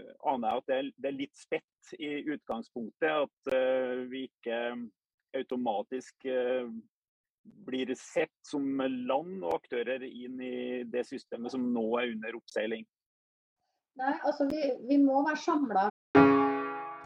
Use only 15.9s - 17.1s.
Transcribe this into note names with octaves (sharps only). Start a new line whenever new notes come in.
C#3 E3 C#4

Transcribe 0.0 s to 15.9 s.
aner jeg at det er, det er litt spett i utgangspunktet. At uh, vi ikke automatisk uh, blir sett som land og aktører inn i det systemet som nå er under oppseiling. Nei, altså vi, vi må være samla.